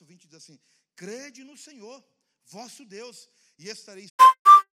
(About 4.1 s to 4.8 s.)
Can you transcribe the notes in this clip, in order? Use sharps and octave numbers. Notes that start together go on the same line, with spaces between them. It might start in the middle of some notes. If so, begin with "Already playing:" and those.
C6
D6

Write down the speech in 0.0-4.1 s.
20, diz assim: Crede no Senhor, vosso Deus, e estareis